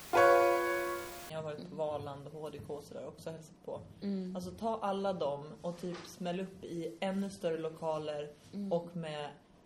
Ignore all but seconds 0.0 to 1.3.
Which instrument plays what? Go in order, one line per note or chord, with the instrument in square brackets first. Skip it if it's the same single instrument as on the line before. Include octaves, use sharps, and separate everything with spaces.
[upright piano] F4 B4 C#5